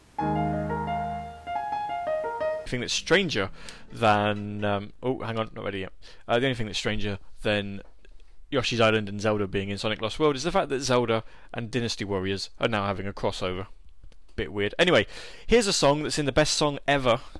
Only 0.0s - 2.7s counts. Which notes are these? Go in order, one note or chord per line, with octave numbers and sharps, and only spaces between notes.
D#2 D#3 G#3 G#5
F5
D#5
A#4
F5
F5
G#5
G#5
F5
D#5
A#4
D#5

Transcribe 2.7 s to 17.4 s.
thing that's stranger than um, oh, hang on, not ready yet. Uh, the only thing that's stranger than Yoshi's Island and Zelda being in Sonic Lost World is the fact that Zelda and Dynasty Warriors are now having a crossover. Bit weird. Anyway, here's a song that's in the best song ever.